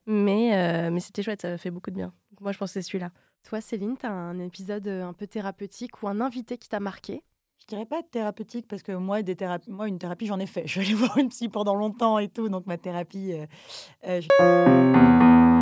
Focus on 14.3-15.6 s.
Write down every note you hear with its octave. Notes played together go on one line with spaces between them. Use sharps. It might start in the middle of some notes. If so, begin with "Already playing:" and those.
Already playing: C#5
F3
C3
E2
E2